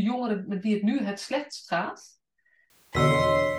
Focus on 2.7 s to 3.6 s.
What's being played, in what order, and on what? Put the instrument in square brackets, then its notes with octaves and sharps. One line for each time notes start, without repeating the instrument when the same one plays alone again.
[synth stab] E2 B2 D3 [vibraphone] C#5 D#5 [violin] C6 [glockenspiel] E6 B6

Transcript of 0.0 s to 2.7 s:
jongeren met wie het nu het slechtst gaat,